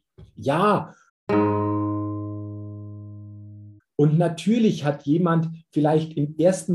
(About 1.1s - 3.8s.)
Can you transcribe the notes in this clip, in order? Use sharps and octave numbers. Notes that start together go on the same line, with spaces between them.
G#2 G#3